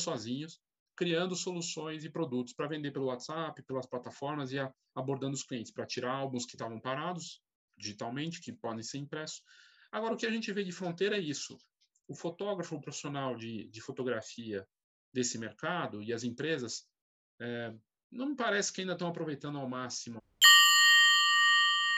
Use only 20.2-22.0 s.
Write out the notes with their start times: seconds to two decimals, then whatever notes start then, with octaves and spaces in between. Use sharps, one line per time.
20.42 D6 A#6 F#7 G7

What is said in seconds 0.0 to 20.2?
sozinhos, criando soluções e produtos para vender pelo WhatsApp, pelas plataformas e abordando os clientes para tirar álbuns que estavam parados digitalmente, que podem ser impressos. Agora, o que a gente vê de fronteira é isso. O fotógrafo profissional de, de fotografia desse mercado e as empresas é, não me parece que ainda estão aproveitando ao máximo